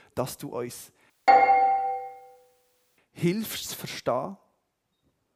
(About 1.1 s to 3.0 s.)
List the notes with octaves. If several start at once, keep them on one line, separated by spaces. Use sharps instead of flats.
B4 G5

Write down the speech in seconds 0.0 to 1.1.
dass du uns